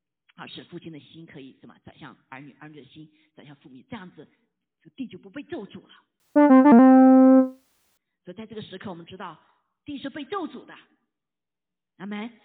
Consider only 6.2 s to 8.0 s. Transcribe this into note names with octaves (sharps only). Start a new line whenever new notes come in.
D4
C4
D4
A#3
C4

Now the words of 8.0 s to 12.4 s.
所以在这个时刻，我们知道地是被咒诅的。阿门。